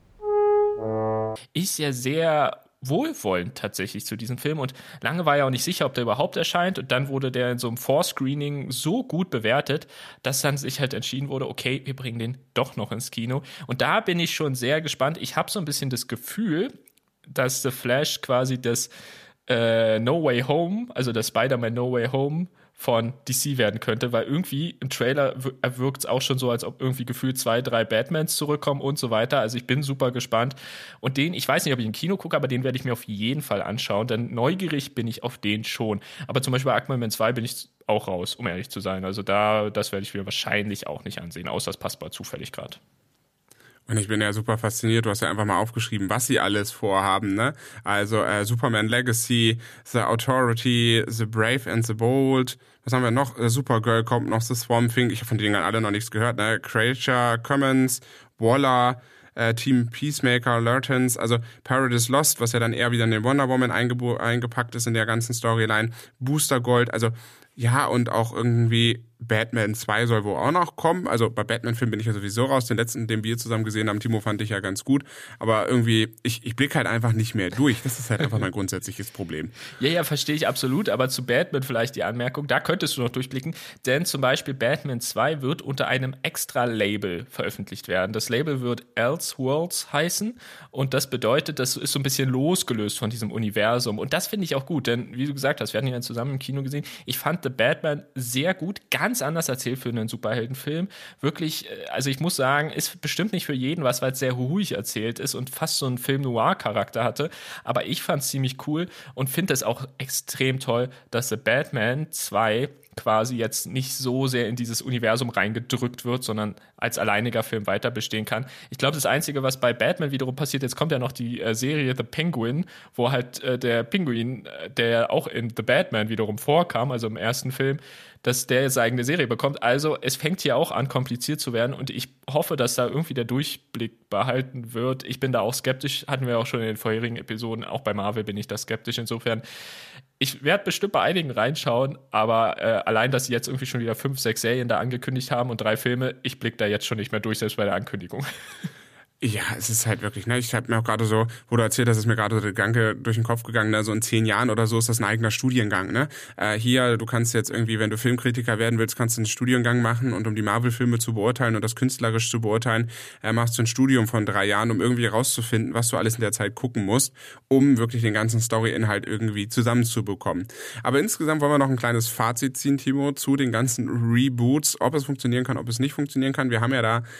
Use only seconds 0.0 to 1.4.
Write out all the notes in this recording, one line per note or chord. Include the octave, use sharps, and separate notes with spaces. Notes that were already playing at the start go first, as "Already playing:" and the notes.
G#4
A2